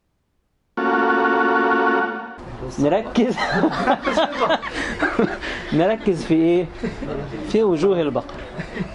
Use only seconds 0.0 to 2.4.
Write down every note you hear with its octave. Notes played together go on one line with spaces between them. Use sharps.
A3 A#3 C#4 F4 F#4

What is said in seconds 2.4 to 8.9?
نركز. نركز في إيه؟ في وجوه البقر.